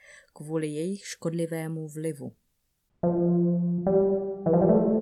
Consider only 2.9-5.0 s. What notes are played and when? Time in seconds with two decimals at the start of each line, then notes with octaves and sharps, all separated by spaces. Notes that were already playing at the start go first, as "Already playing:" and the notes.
3.03 F3
3.86 G3
4.46 E3
4.53 F3
4.62 G3
4.69 A3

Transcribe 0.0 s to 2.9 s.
kvůli jejich škodlivému vlivu.